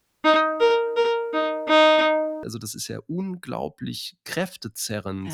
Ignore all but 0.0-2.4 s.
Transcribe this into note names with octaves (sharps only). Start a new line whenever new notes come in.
D#4
A#4
A#4
D#4
D#4